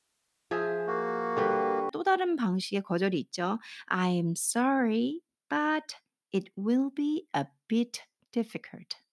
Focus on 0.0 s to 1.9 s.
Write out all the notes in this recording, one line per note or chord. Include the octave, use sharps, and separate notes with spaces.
F3 G#4 E5
A#3 F#4
D3 G3 B4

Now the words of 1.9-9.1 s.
또 다른 방식의 거절이 있죠. I'm sorry, but it will be a bit difficult.